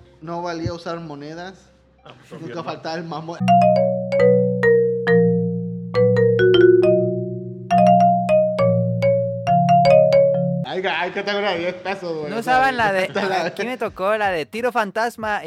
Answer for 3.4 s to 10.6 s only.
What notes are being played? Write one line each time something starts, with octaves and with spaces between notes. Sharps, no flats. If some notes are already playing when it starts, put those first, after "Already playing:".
Already playing: B2 F#3
F5
D#5
C#5
C#5
B2 F#3 B4
A#4
A#2 F3 A#4
A#2 F#3 B4
A#4
F#4
F4
F#4
B2 F#3 D#5
B2 F#3 F5
D#5
F5
F5
D#5
A#2 F3 C#5
C#5
C#3 F3 F5
F5
C#5
D#5
C#5
C#3 F3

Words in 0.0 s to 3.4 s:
no valía usar monedas. Ah, pues, Nunca faltaba el mamón.